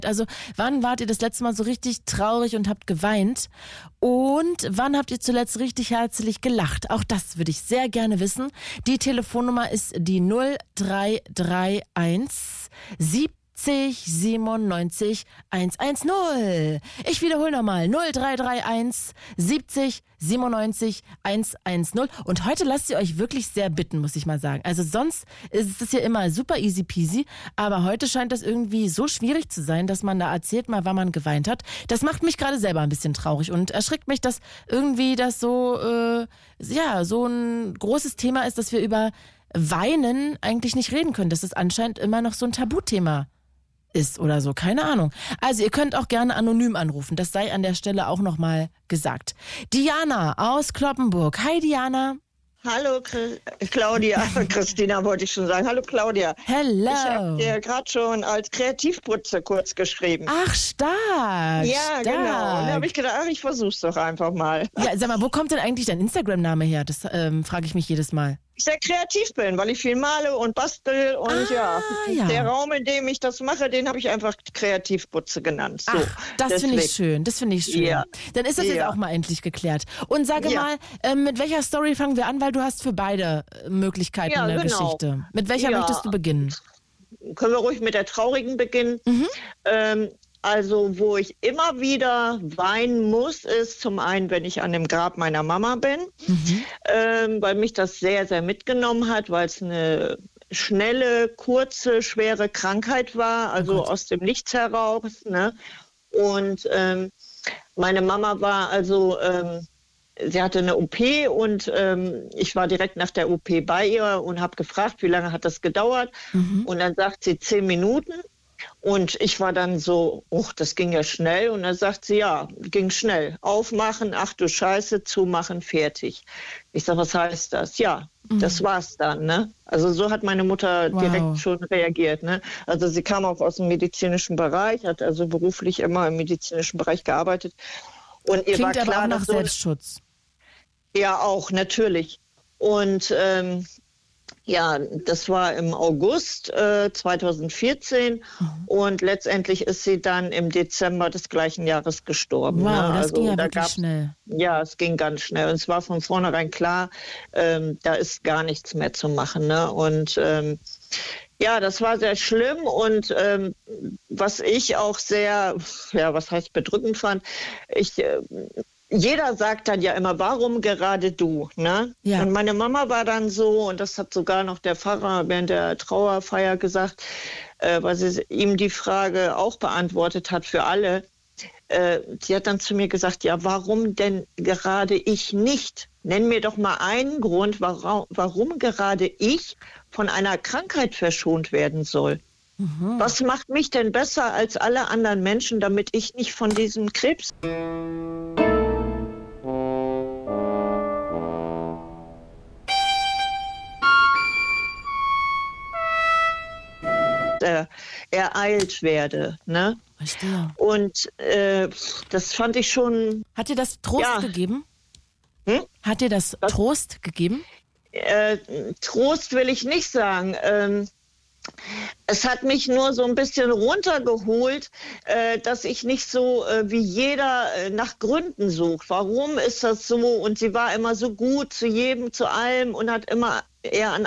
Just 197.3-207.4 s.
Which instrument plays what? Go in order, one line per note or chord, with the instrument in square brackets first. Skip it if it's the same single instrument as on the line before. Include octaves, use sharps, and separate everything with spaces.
[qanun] E3
[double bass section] B1 A3 [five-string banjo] A#3 D#4 E4 [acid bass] A4
[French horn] C3
[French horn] G#2 [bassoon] D4
[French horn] E2
[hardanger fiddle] G5
[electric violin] C#6 F6
D7
[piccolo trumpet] C#6
E5
[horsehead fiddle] E5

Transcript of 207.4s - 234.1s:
er, ereilt werde? Ne? Verstehe. Und äh, das fand ich schon Hat dir das Trost Ja. gegeben? Hm? Hat dir das Trost gegeben? äh, Trost will ich nicht sagen. Ähm, es hat mich nur so ein bisschen runtergeholt, äh, dass ich nicht so äh, wie jeder äh, nach Gründen sucht. Warum ist das so? Und sie war immer so gut zu jedem, zu allem und hat immer eher an